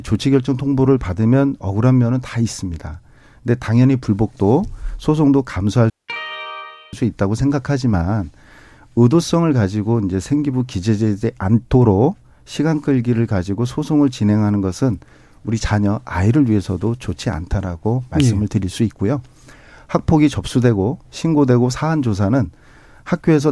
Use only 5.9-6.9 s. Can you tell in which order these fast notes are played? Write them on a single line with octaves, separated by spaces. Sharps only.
A#4 G4 D#5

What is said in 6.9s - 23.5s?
수 있다고 생각하지만 의도성을 가지고 이제 생기부 기재되지 않도록 시간 끌기를 가지고 소송을 진행하는 것은 우리 자녀 아이를 위해서도 좋지 않다라고 말씀을 예. 드릴 수 있고요. 학폭이 접수되고 신고되고 사안 조사는 학교에서